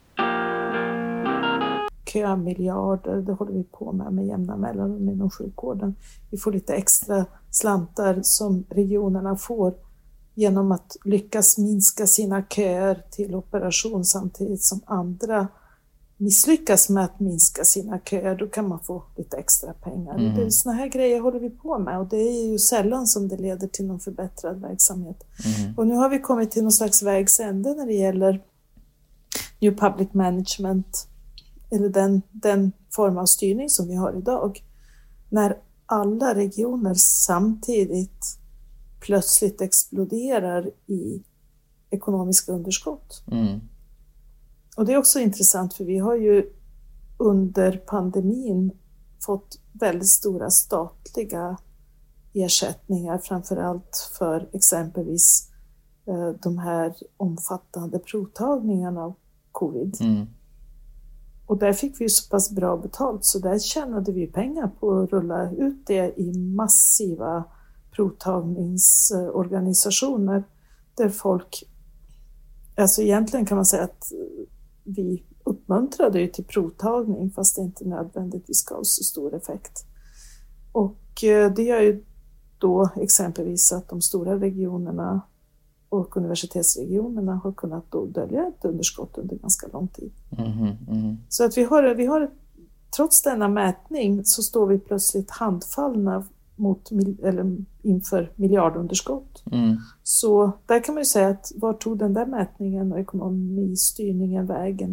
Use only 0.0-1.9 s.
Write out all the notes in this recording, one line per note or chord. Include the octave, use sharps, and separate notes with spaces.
A#2 F3 A#3 G4
A#2 F3 A#3
C2 C3 E3 A#3 G4
A#4
G#4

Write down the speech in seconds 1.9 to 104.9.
kömiljarder, det håller vi på med med jämna mellanrum inom sjukvården. Vi får lite extra slantar som regionerna får genom att lyckas minska sina köer till operation samtidigt som andra misslyckas med att minska sina köer, då kan man få lite extra pengar. Mm. Det är såna här grejer håller vi på med och det är ju sällan som det leder till någon förbättrad verksamhet. Mm. Och nu har vi kommit till någon slags vägs ände när det gäller New Public Management eller den, den form av styrning som vi har idag, när alla regioner samtidigt plötsligt exploderar i ekonomiska underskott. Mm. Och det är också intressant för vi har ju under pandemin fått väldigt stora statliga ersättningar, framför allt för exempelvis eh, de här omfattande provtagningarna av covid. Mm. Och där fick vi så pass bra betalt så där tjänade vi pengar på att rulla ut det i massiva provtagningsorganisationer där folk, alltså egentligen kan man säga att vi uppmuntrade ju till provtagning fast det inte nödvändigtvis gav så stor effekt. Och eh, det gör ju då exempelvis att de stora regionerna och universitetsregionerna har kunnat då dölja ett underskott under ganska lång tid. Mm, mm. Så att vi har, vi har, trots denna mätning så står vi plötsligt handfallna mot, eller inför miljardunderskott. Mm. Så där kan man ju säga att var tog den där mätningen och ekonomistyrningen vägen